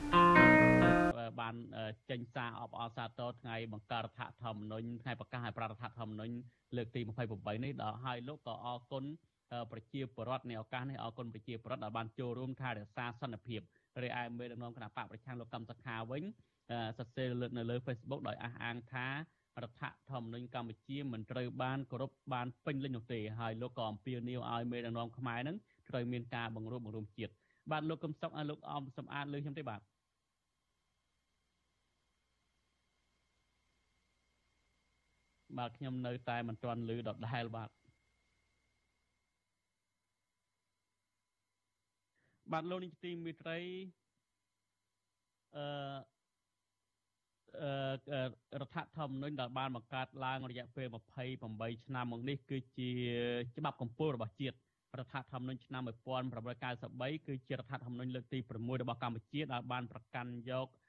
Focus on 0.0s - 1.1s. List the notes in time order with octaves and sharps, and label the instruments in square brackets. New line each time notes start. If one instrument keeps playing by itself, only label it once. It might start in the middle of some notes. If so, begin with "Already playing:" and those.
Already playing: [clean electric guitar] D4
F3
B1 D#4
B1
F3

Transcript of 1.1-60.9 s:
បានចេញសារអបអរសាទរថ្ងៃបង្កើតរដ្ឋធម្មនុញ្ញថ្ងៃប្រកាសឲ្យប្ររដ្ឋធម្មនុញ្ញ លើកទី28នេះដល់ហើយលោកក៏អរគុណ ប្រជាពលរដ្ឋនៃឱកាសនេះអរគុណប្រជាពលរដ្ឋដែលបានចូលរួមថែរក្សាសន្តិភាពរីឯមេដឹកនាំគណៈបកប្រឆាំងលោកកម្មសខាវិញ សរសេរលើកនៅលើ Facebook ដោយអះអាងថា រដ្ឋធម្មនុញ្ញកម្ពុជាមិនត្រូវបានគោរពបានពេញលេញនោះទេហើយលោកក៏អំពាវនាវឲ្យមេដឹកនាំខ្មែរនឹងត្រូវមានការបង្រួបបង្រួមជាតិបាទលោកកឹមសុខលោកអមសំអាតលើខ្ញុំទេបាទបាទខ្ញុំនៅតែមិនទាន់ឮដដែលបាទបាទលោកនាយកទីមេត្រីអឺរដ្ឋធម្មនុញ្ញដែលបានបង្កើតឡើងរយៈពេល 28ឆ្នាំមកនេះគឺជា ច្បាប់កម្ពុជារបស់ជាតិរដ្ឋធម្មនុញ្ញឆ្នាំ 1993គឺជារដ្ឋធម្មនុញ្ញលើកទី6របស់កម្ពុជាដែលបានប្រកាន់យក